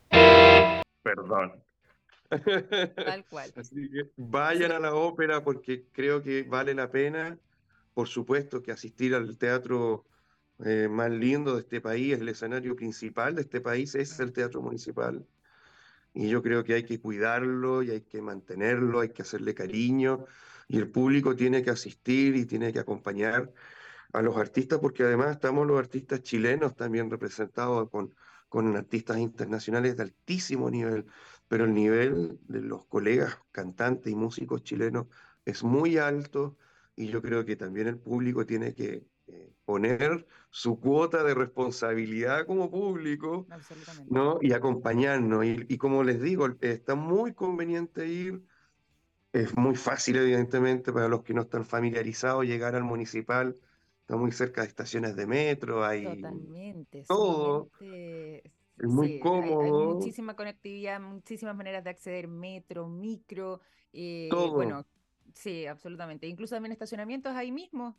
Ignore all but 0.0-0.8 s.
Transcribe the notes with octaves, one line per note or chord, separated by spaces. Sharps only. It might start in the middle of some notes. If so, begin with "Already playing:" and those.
F2 G3 E4 F4 A#4 B4 E7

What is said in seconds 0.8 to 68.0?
perdón. Tal cual. Vayan a la ópera porque creo que vale la pena. Por supuesto que asistir al teatro eh, más lindo de este país, el escenario principal de este país es el teatro municipal. Y yo creo que hay que cuidarlo y hay que mantenerlo, hay que hacerle cariño. Y el público tiene que asistir y tiene que acompañar a los artistas porque además estamos los artistas chilenos también representados con, con artistas internacionales de altísimo nivel pero el nivel de los colegas cantantes y músicos chilenos es muy alto y yo creo que también el público tiene que eh, poner su cuota de responsabilidad como público ¿no? y acompañarnos. Y, como les digo, está muy conveniente ir. Es muy fácil, evidentemente, para los que no están familiarizados, llegar al municipal. Está muy cerca de estaciones de metro, hay Totalmente, todo. Es muy cómodo. Hay, muchísima conectividad, muchísimas maneras de acceder, metro, micro, eh, bueno, sí, absolutamente. Incluso también estacionamientos ahí mismo.